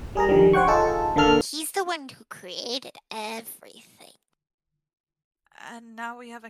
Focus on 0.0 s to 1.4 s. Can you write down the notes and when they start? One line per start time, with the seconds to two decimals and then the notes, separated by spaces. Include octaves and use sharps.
0.15 G3 G#4 A#4 A#5
0.29 D3 D#3 F3 G3
0.53 C5 C#5 F#5 G5 C#6
0.67 D#4 F4 G#4 A4 A5
1.16 D3 A#3 A4 F6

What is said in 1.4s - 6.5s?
he's the one who created everything. And now we have a